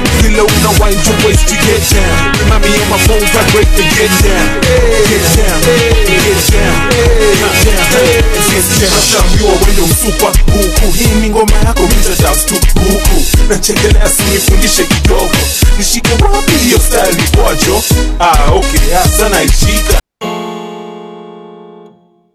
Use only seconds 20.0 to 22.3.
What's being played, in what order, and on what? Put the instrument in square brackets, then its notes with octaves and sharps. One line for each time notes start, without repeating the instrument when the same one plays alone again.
[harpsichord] F3 G#3 A3